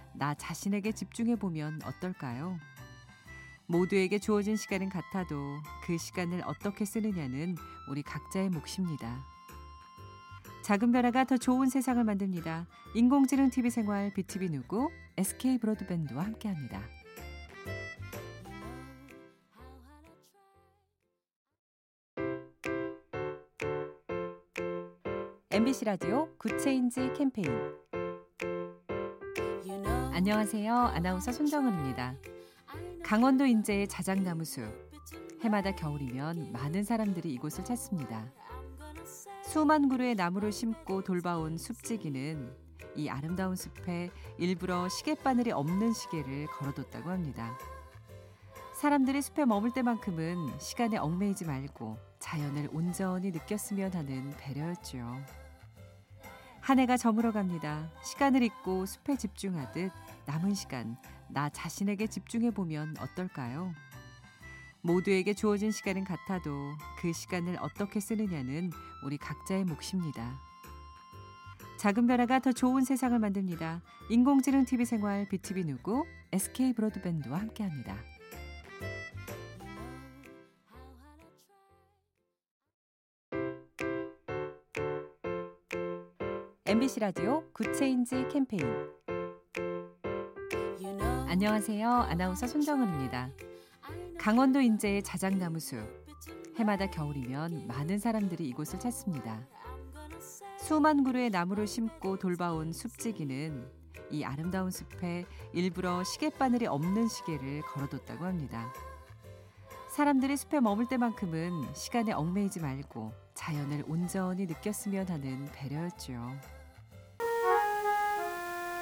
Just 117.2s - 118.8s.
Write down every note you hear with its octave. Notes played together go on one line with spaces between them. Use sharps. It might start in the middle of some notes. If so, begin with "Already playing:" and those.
Already playing: A#4
F#4
G#4
G#4
F4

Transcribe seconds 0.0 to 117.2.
나 자신에게 집중해 보면 어떨까요? 모두에게 주어진 시간은 같아도 그 시간을 어떻게 쓰느냐는 우리 각자의 몫입니다. 작은 변화가 더 좋은 세상을 만듭니다. 인공지능 TV 생활 BTV 누구 SK 브로드밴드와 함께합니다. MBC 라디오 Good Change 캠페인 안녕하세요. 아나운서 손정은입니다. 강원도 인제의 자작나무숲. 해마다 겨울이면 많은 사람들이 이곳을 찾습니다. 수만 그루의 나무를 심고 돌봐온 숲지기는 이 아름다운 숲에 일부러 시계바늘이 없는 시계를 걸어뒀다고 합니다. 사람들이 숲에 머물 때만큼은 시간에 얽매이지 말고 자연을 온전히 느꼈으면 하는 배려였죠. 한 해가 저물어 갑니다. 시간을 잊고 숲에 집중하듯 남은 시간 나 자신에게 집중해 보면 어떨까요? 모두에게 주어진 시간은 같아도 그 시간을 어떻게 쓰느냐는 우리 각자의 몫입니다. 작은 변화가 더 좋은 세상을 만듭니다. 인공지능 TV 생활 BTV 누구 SK 브로드밴드와 함께합니다. MBC 라디오 Good Change 캠페인 안녕하세요. 아나운서 손정은입니다. 강원도 인제의 자작나무숲. 해마다 겨울이면 많은 사람들이 이곳을 찾습니다. 수만 그루의 나무를 심고 돌봐온 숲지기는 이 아름다운 숲에 일부러 시계바늘이 없는 시계를 걸어뒀다고 합니다. 사람들이 숲에 머물 때만큼은 시간에 얽매이지 말고 자연을 온전히 느꼈으면 하는 배려였죠.